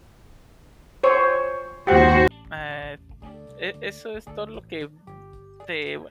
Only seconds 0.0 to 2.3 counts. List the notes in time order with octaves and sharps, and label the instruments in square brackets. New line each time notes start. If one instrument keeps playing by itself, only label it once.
[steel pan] C5 C#5
[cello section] D#2 F#4 C5 [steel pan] G4 F#5